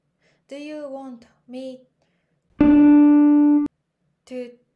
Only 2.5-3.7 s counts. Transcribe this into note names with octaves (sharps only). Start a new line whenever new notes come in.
D4